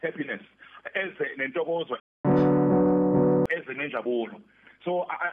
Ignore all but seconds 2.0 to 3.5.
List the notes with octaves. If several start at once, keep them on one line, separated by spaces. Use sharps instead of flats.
D3 F#3 B3
D3 F#3 B3
D3 F#3 B3